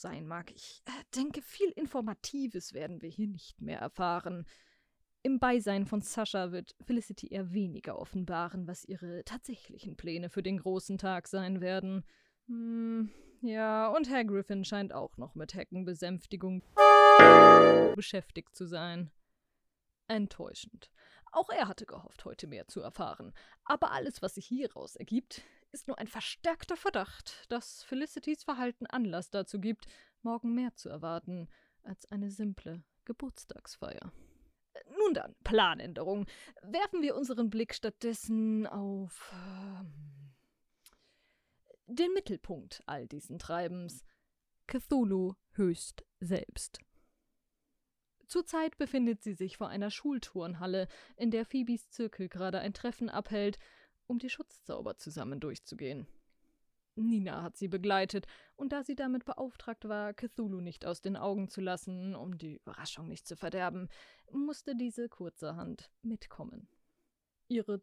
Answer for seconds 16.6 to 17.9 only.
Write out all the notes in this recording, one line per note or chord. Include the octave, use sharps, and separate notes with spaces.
G#4 D5
A1 A#3 D4